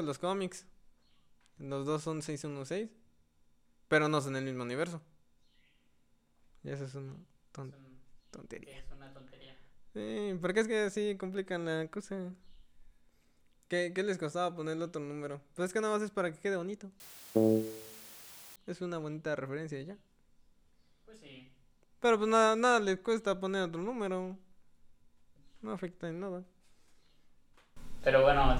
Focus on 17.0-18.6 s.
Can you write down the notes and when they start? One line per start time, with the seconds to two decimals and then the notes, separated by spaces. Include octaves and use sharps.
17.35 A2